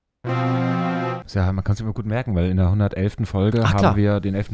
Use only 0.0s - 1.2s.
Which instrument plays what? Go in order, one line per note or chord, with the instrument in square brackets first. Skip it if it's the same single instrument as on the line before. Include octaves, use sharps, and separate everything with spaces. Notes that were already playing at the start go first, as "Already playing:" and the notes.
[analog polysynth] B2 F3 C4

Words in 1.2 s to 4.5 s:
Ja, man kann es immer gut merken, weil in der 111. Folge Ach, haben wir den 11.